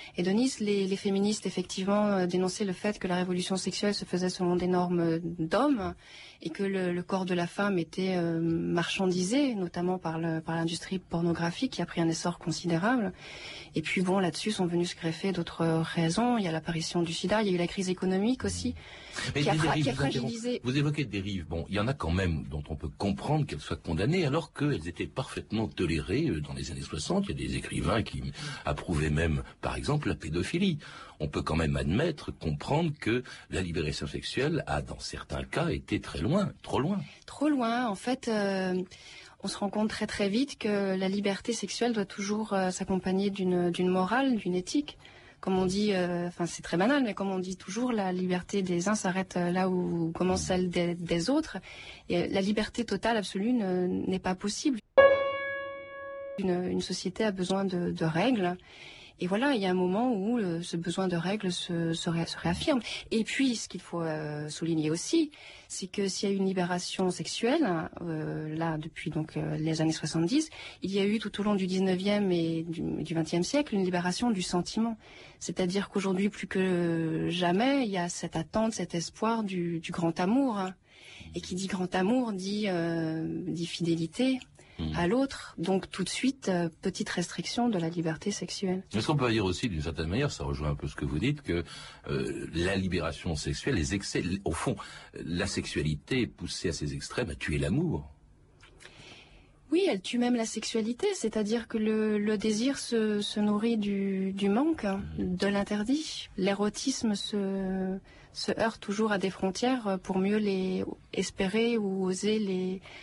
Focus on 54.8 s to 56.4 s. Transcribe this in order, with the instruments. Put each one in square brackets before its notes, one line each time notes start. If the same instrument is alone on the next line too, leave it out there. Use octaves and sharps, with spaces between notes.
[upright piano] C#5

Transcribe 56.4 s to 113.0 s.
Une, société a besoin de règles. Et voilà, il y a un moment où euh, ce besoin de règles se, se, réaffirme. Et puis, ce qu'il faut euh, souligner aussi, c'est que s'il y a une libération sexuelle, euh, là, depuis donc les années 70, il y a eu tout au long du 19e et du, du 20e siècle une libération du sentiment. C'est-à-dire qu'aujourd'hui, plus que jamais, il y a cette attente, cet espoir du, du grand amour. Et qui dit grand amour dit, dit fidélité, Hmm. à l'autre. Donc tout de suite, euh, petite restriction de la liberté sexuelle. Est-ce qu'on peut dire aussi d'une certaine manière, ça rejoint un peu ce que vous dites, que euh, la libération sexuelle, les excès, au fond, la sexualité poussée à ses extrêmes a tué l'amour Oui, elle tue même la sexualité, c'est-à-dire que le, le désir se, se, nourrit du, du manque, hein, de l'interdit. L'érotisme se, se heurte toujours à des frontières pour mieux les espérer ou oser les,